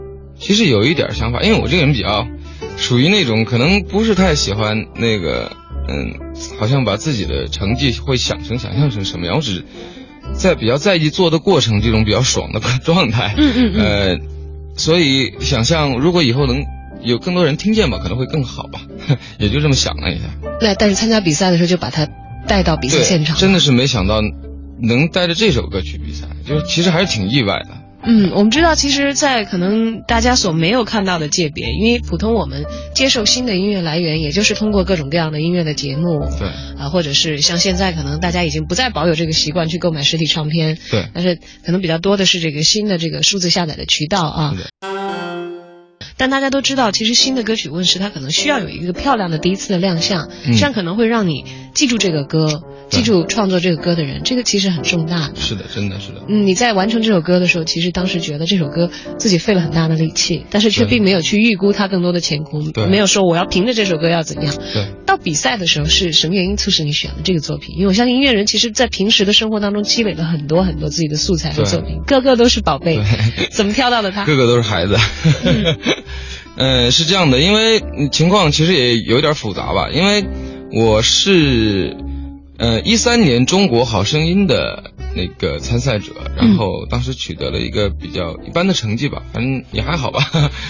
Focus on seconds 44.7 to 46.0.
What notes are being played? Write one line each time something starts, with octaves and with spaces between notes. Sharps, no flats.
G3
F3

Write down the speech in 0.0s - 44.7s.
其实有一点想法，因为我这个人比较属于那种可能不是太喜欢那个。嗯，好像把自己的成绩会想成想象成什么样，我只在比较在意做的过程这种比较爽的状态。嗯嗯嗯。呃，所以想象如果以后能有更多人听见吧，可能会更好吧，也就这么想了一下。那但是参加比赛的时候就把它带到比赛，现场，真的是没想到能带着这首歌去比赛，就是其实还是挺意外的。嗯，我们知道，其实，在可能大家所没有看到的界别，因为普通我们接受新的音乐来源，也就是通过各种各样的音乐的节目，对啊，或者是像现在可能大家已经不再保有这个习惯去购买实体唱片，对但是可能比较多的是这个新的这个数字下载的渠道啊。